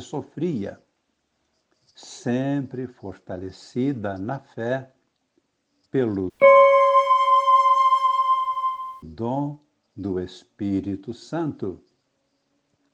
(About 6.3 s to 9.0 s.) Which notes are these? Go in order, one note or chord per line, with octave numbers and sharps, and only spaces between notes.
C#5 C6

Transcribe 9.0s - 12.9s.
dom do Espírito Santo.